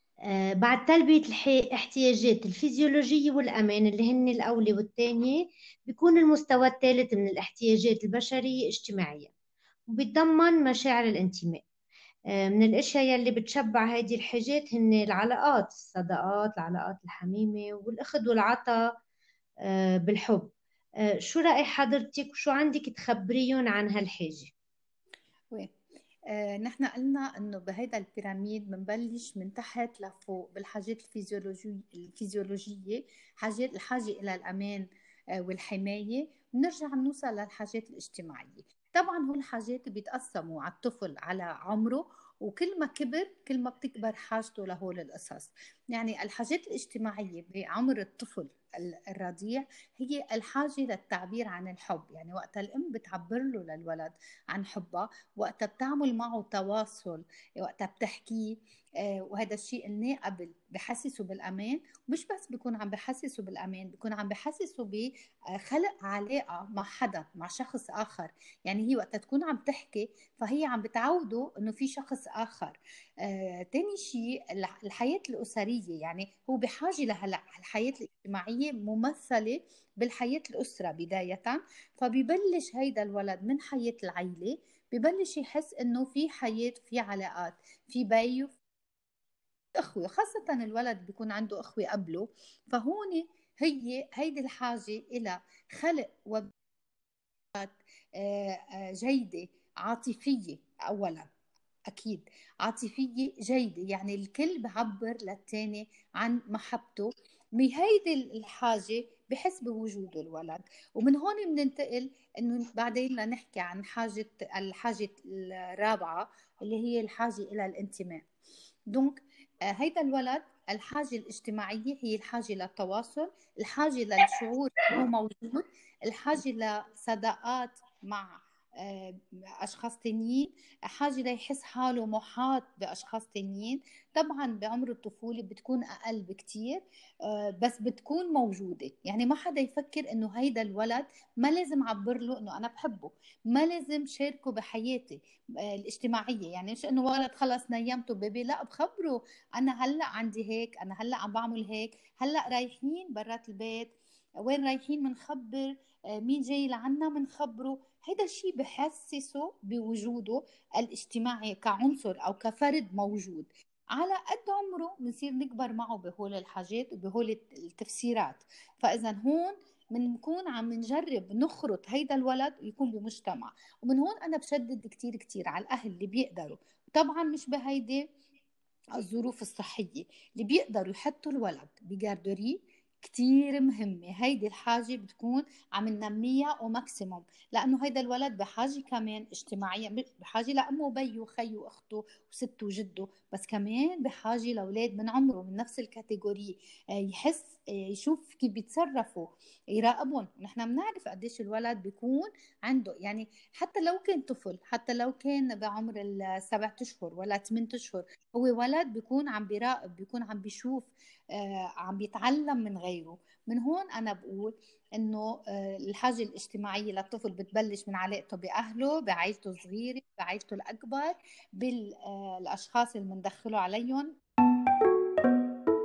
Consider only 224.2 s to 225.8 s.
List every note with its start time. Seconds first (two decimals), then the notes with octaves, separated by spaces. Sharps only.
224.38 B3 A5
224.67 G5
224.81 F#4 A4
225.18 D#5
225.24 B3 C5
225.67 E4 A4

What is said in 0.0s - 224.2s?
بعد تلبية الاحتياجات الفيزيولوجية والأمان اللي هن الأولى والثانية بيكون المستوى الثالث من الاحتياجات البشرية اجتماعيا. وبيتضمن مشاعر الانتماء. آه، من الأشياء يلي بتشبع هذه الحاجات هن العلاقات الصداقات العلاقات الحميمة والأخذ والعطاء آه، بالحب. آه، شو رأي حضرتك وشو عندك تخبريهم عن هالحاجة؟ نحن قلنا إنه بهيدا البيراميد بنبلش من تحت لفوق بالحاجات الفيزيولوجية الفيزيولوجية حاجات الحاجة إلى الأمان والحماية. بنرجع نوصل للحاجات الاجتماعية. طبعا هول الحاجات بيتقسموا على الطفل على عمره وكل ما كبر كل ما بتكبر حاجته لهول القصص يعني الحاجات الاجتماعية بعمر الطفل الرضيع هي الحاجة للتعبير عن الحب. يعني وقت الأم بتعبر له للولد عن حبها وقت بتعمل معه تواصل وقت بتحكيه آه، وهذا الشيء قلناه قبل بحسسه بالأمان. مش بس بيكون عم بحسسه بالأمان بيكون عم بحسسه بخلق علاقة مع حدا مع شخص آخر. يعني هي وقت تكون عم تحكي فهي عم بتعوده إنه في شخص آخر. آه، تاني شيء الحياة الأسرية. يعني هو بحاجة لهلا الحياة الاجتماعية ممثلة بالحياة الأسرة بداية. فبيبلش هيدا الولد من حياة العيلة ببلش يحس إنه في حياة في علاقات في بي أخوة. خاصة الولد بيكون عنده أخوة قبله. فهون هي هيدي الحاجة إلى خلق وبيئات آه، آه، جيدة أكيد. عاطفية جيدة يعني الكل بعبر للثاني عن محبته. بهيدي الحاجة بحس بوجوده الولد. ومن هون بننتقل إنه بعدين لنحكي عن حاجة الحاجة الرابعة اللي هي الحاجة إلى الانتماء. دونك آه، هيدا الولد الحاجة الاجتماعية هي الحاجة للتواصل الحاجة للشعور هو موجود الحاجة لصداقات مع أشخاص تانيين حاجة ليحس حاله محاط بأشخاص تانيين. طبعا بعمر الطفولة بتكون أقل بكتير آه، بس بتكون موجودة. يعني ما حدا يفكر إنه هيدا الولد ما لازم أعبر له إنه أنا بحبه. ما لازم شاركه بحياتي آه، الاجتماعية. يعني مش إنه ولد خلص نيمته بيبي لا بخبره. أنا هلأ عندي هيك أنا هلأ عم بعمل هيك. هلأ رايحين برات البيت وين رايحين بنخبر مين جاي لعنا بنخبره هذا الشيء بحسسه بوجوده الاجتماعي كعنصر أو كفرد موجود. على قد عمره بنصير نكبر معه بهول الحاجات وبهول التفسيرات. فإذا هون بنكون عم نجرب نخرط هيدا الولد ويكون بمجتمع. ومن هون أنا بشدد كتير كتير على الأهل اللي بيقدروا. طبعا مش بهيدي الظروف الصحية. اللي بيقدروا يحطوا الولد بجاردوري كتير مهمة. هيدي الحاجة بتكون عم ننميها أو ماكسيموم لأنه هيدا الولد بحاجة كمان اجتماعيا بحاجة لأمه وبيه وخيه وأخته وسته وجده بس كمان بحاجة لأولاد من عمره من نفس الكاتيجوري. آه، يحس آه، يشوف كيف بيتصرفوا يراقبهم. نحن بنعرف قديش الولد بيكون عنده يعني حتى لو كان طفل حتى لو كان بعمر السبع أشهر ولا ثمان أشهر هو ولد بيكون عم بيراقب بيكون عم بيشوف آه، عم بيتعلم من غيره من هون أنا بقول إنه آه، الحاجة الاجتماعية للطفل بتبلش من علاقته بأهله بعائلته الصغيرة بعائلته الأكبر بالاشخاص اللي بندخله عليهم.